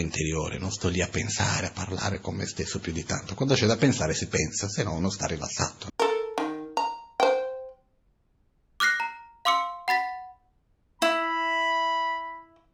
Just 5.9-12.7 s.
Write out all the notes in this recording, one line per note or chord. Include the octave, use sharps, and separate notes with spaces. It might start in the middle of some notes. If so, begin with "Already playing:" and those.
A4 A#4
D#3
A#5
C5 G5
D6 F6 F#6 A#6 C7
A#5
F5 C6 D6 E6 C#7
F#5 B5 A6 B6
E4 B5